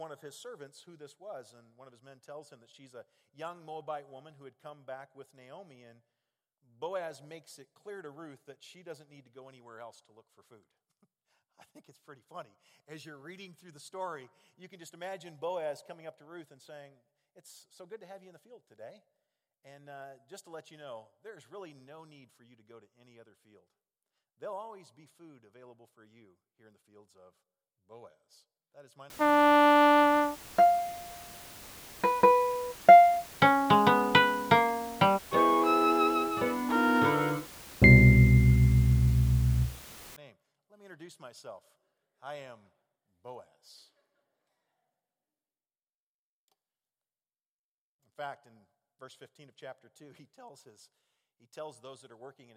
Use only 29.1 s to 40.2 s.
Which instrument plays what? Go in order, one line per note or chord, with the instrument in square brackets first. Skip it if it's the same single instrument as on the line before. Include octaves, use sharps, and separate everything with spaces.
[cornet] D4
[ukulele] F5
B4
B4
F5
[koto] C#4
G#3
B3
B4
A#3
G3
[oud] B3 C5 D#5 [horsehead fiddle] E4 G#4 [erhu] C#6
[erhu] E6
[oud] B3 D4
[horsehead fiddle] D#4 F4 [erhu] A#4
[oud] D3 B4
[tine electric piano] C2 B2 C7